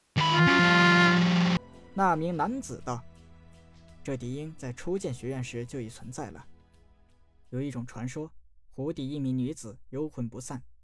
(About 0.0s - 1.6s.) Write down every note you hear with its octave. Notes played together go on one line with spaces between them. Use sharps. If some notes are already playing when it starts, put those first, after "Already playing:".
D#2 B5
F4
C#4 F#4
F3 G3